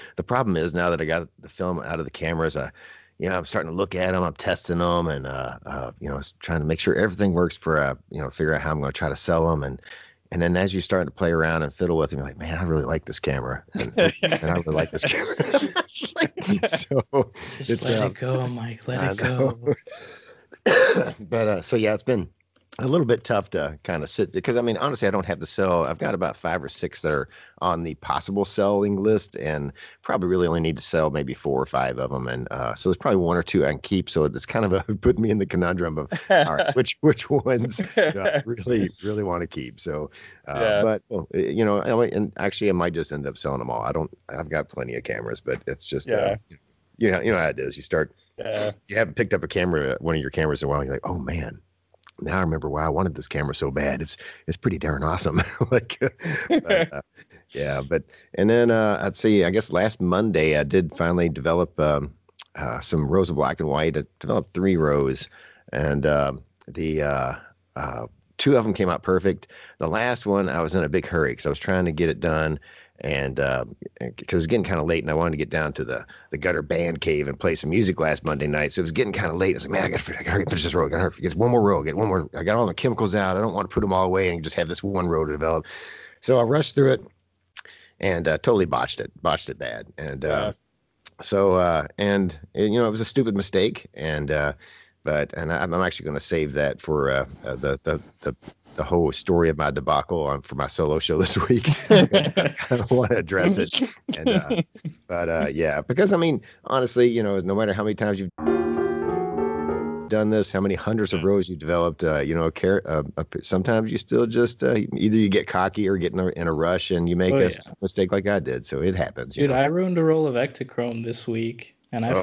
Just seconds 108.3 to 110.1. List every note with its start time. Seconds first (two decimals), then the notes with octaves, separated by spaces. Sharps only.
108.38 D#2
108.46 F4 G4
108.62 D#2
108.77 F4 G4
108.85 D#2
109.02 A4
109.08 F3 F#4 G#4
109.31 D#2
109.38 G4 A4
109.54 D#2 A4
109.68 G#4 A#4
109.77 D#2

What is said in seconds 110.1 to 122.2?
done this, how many hundreds of rows you've developed, uh, you know, care, uh, uh, sometimes you still just uh, either you get cocky or get in a, in a rush and you make Oh, a yeah. mistake like I did. So it happens. you Dude, know? I ruined a roll of Ektachrome this week, and I Oh.